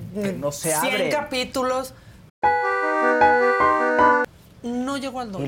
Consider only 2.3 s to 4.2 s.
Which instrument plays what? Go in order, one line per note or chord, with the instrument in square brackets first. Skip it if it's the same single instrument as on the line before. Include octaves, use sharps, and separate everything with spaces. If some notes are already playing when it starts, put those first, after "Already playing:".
[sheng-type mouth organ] B4 [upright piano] G#5
[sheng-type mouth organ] G4
D#4
B3
[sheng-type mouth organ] B4 [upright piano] G#5
[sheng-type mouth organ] G4
[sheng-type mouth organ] D#4 [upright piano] C6
[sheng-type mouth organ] B3
[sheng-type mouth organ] D4 [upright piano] B5